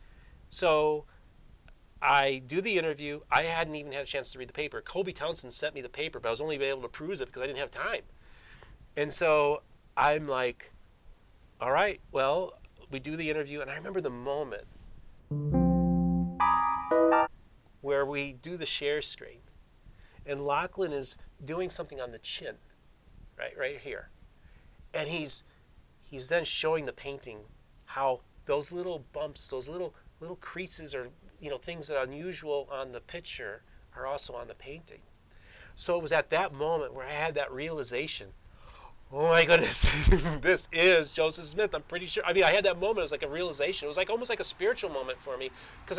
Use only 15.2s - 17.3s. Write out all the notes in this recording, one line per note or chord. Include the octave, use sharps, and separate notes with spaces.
D3
C2 F3 C4
G#5 A#5 B5 D6 D#6
E4 B4 D#5
D#5 G5 A5 A#5 D6 F6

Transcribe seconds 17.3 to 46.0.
where we do the share screen. And Lachlan is doing something on the chin, right, right here. And he's he's then showing the painting how those little bumps, those little little creases are, you know, things that are unusual on the picture are also on the painting. So it was at that moment where I had that realization oh my goodness, this is Joseph Smith. I'm pretty sure. I mean, I had that moment. It was like a realization. It was like almost like a spiritual moment for me because